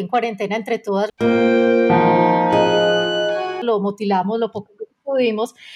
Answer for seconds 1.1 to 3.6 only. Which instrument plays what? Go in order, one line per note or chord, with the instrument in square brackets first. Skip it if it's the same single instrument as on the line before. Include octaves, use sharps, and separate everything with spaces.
[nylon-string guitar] A#3 [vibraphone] F4 [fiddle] C5 G5
[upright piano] F3 [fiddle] D#4
[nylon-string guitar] G#4 [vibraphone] D#5 [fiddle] F#6
[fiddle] F#4 G#5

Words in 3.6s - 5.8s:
lo mutilamos lo poco pudimos,